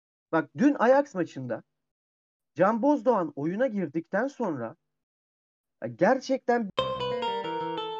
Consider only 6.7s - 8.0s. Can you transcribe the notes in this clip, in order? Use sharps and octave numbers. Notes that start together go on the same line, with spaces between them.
C2 C5
C2
B4
A#3
A#4
G3
E3 A#4
E3
A4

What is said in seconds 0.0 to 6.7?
Bak dün Ajax maçında Can Bozdoğan oyuna girdikten sonra gerçekten